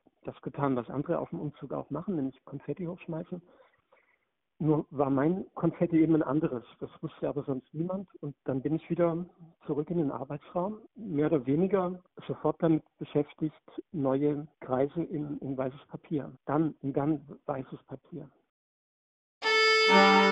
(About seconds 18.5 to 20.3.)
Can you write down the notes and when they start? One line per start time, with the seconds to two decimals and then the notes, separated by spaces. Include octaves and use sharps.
19.43 A4
19.86 G3 D4 A#5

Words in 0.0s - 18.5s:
das getan, was andere auf dem Umzug auch machen, nämlich Konfetti hochschmeißen. Nur war mein Konfetti eben ein anderes. Das wusste aber sonst niemand. Und dann bin ich wieder zurück in den Arbeitsraum, mehr oder weniger sofort damit beschäftigt, neue Kreise in, in weißes Papier, dann in ganz weißes Papier